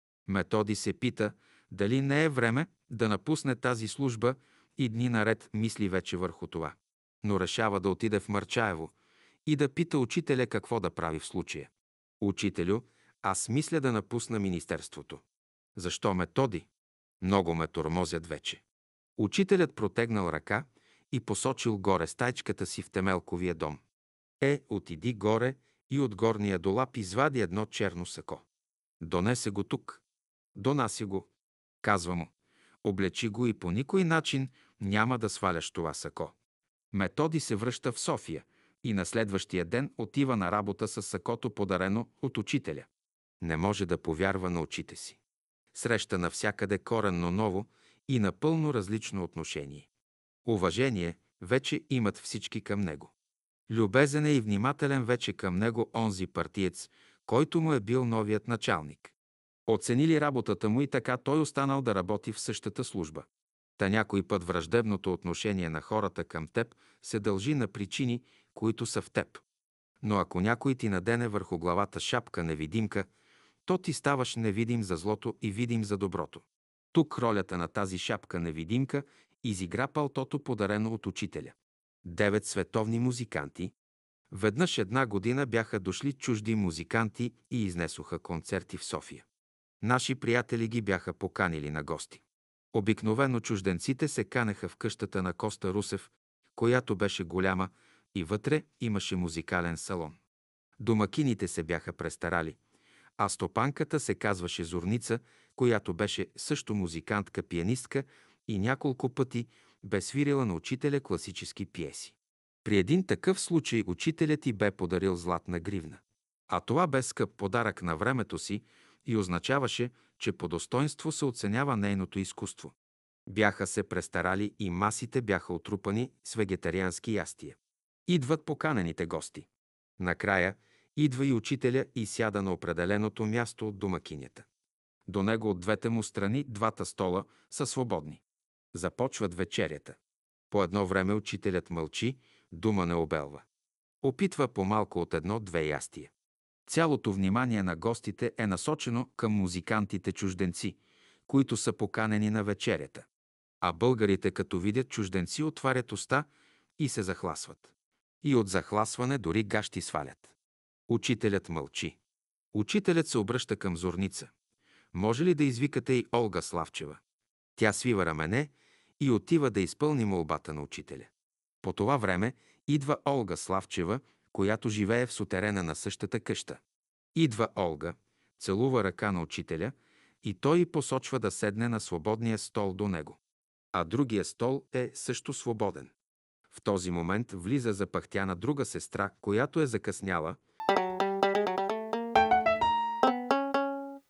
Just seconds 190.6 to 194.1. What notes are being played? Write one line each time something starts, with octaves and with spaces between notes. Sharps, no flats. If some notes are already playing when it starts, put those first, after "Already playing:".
Already playing: A5
G3
F#3
G3
G3
G#3
F#3
G3
A3
A#3
A3 G5
F#5
E5
A#5
C4
B3
C#4
C#4